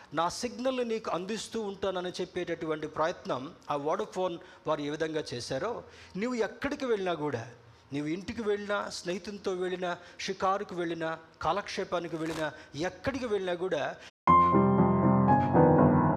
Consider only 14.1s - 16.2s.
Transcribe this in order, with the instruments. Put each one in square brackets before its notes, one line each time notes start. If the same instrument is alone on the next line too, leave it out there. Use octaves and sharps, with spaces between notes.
[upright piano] F2 C6
C3 G3
F2
C3 G3
G1 G#5
F2 D#3 B3 D4
G1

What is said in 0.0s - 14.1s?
నా సిగ్నల్ని నీకు అందిస్తూ ఉంటానని చెప్పేటటువంటి ప్రయత్నం ఆ వోడఫోన్ వారు ఏ విధంగా చేశారో నువ్వు ఎక్కడికి వెళ్ళినా కూడా నువ్వు ఇంటికి వెళ్ళినా స్నేహితులతో వెళ్ళినా షికారుకు వెళ్ళినా కాలక్షేపానికి వెళ్ళినా ఎక్కడికి వెళ్ళినా కూడా